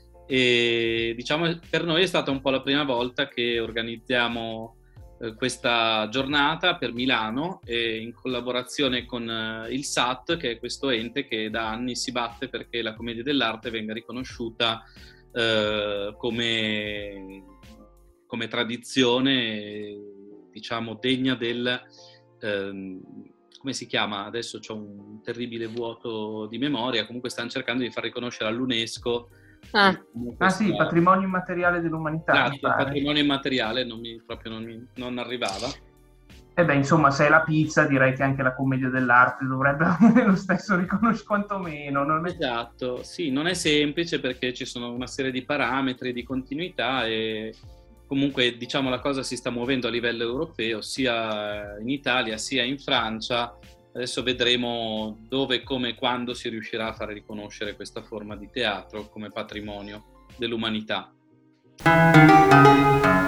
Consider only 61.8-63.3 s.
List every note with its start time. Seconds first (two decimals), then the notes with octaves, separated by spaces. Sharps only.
61.86 E3
62.14 D#3
62.29 G4
62.51 C#3
62.65 G#4
63.04 F#2